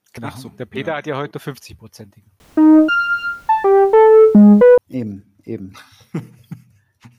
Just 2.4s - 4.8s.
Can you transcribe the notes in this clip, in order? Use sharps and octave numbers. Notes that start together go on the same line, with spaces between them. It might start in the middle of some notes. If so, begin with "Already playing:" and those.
D#4
F6
A5
G4
A4
G#3
B4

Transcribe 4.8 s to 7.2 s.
Eben, eben.